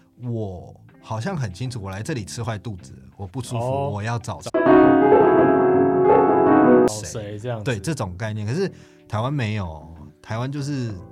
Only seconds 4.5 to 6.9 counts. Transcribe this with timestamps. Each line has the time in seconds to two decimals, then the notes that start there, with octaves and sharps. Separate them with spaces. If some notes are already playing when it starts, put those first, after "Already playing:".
4.54 E4
4.66 C#3 D#4 F#4
4.83 C#3
5.01 F#3 G#4
5.12 A4
5.19 F#3 E4 G#4
5.37 C#3 E4 G#4
5.56 F#3
5.74 C#3
5.92 F#3
6.05 G#4
6.09 C#3 F#4 A4
6.28 F#3 E4 G#4
6.46 C#3 D#4 F#4
6.64 F#3 B3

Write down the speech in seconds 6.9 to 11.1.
找谁这样？对，这种概念。可是台湾没有，台湾就是